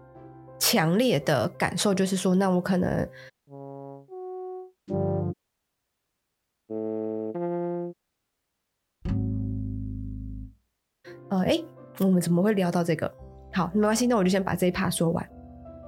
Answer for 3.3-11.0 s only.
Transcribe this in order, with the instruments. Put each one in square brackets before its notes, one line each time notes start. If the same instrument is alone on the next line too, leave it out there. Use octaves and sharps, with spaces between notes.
[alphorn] C#3
F#4
[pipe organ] G2 D3 F3 [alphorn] G3
[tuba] A2
F3
[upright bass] G#1 F#3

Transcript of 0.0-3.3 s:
强烈的感受，就是说，那我可能。